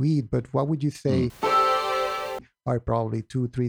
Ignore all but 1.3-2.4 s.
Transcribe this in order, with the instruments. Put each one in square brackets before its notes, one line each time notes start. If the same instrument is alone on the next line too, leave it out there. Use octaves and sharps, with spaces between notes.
[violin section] G4 C5 D5 [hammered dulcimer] A4